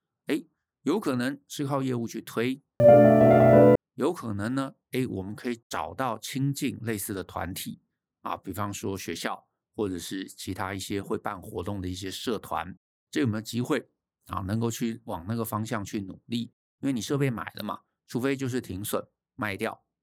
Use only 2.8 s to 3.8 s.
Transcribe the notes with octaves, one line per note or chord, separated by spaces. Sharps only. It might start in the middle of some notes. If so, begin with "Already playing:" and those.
Already playing: B2 D5
A3 D4 F5
E5
B2 E5
F5
E5
A3 D4 B4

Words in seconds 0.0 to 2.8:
哎，有可能是靠业务去推，